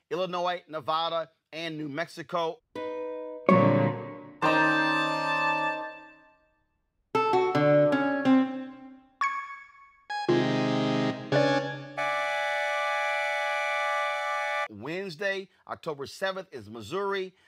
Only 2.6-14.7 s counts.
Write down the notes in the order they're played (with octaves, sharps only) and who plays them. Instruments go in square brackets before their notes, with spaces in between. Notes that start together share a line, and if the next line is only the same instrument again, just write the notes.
[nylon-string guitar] D#4 B4
[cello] A#2 D3 [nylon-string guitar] F#3 G3 C4 [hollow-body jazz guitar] C#5
[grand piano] D#3 G5 A#5 [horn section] C#4 D5 A5 [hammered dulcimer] D#4 C5
[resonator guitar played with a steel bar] A4
F#4
D3
C#4
C4
[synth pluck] C#6 G#6 C#7
[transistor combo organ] G#5
[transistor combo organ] C3 D#3 G#3 [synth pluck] F4
[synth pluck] C#3 B4 D5 [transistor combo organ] C#4 D4 G#5
[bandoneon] D5 E5 F#5 G#5 D6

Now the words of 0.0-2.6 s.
Illinois, Nevada, and New Mexico.